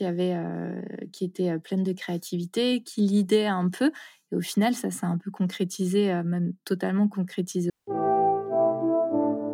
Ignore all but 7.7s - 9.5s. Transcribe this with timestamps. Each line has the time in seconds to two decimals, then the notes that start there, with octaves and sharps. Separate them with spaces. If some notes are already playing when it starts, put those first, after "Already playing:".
7.88 A2 E3 A3 G4
8.50 C3 A3 E4
8.81 E4
9.11 A2 A3 D4